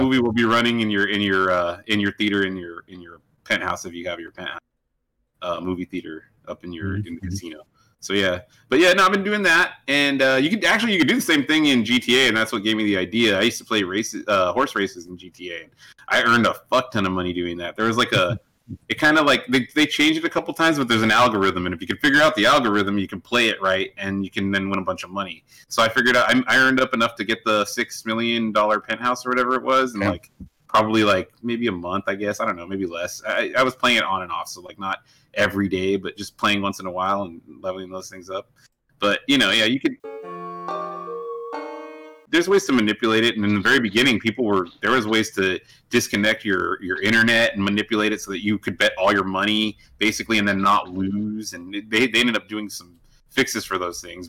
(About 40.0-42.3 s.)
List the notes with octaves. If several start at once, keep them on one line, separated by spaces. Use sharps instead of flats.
C#4 A4
F3 C#6
G4 D#5 D6
A#4
D4 D#4 A4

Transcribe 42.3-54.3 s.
There's ways to manipulate it, and in the very beginning, people were there was ways to disconnect your your internet and manipulate it so that you could bet all your money basically, and then not lose. And they they ended up doing some fixes for those things.